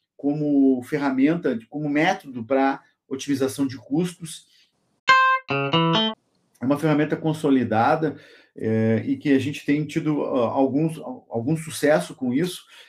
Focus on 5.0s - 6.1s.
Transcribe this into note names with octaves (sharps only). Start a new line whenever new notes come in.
C5
C#3
E3
A3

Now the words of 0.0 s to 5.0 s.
como ferramenta, como método para otimização de custos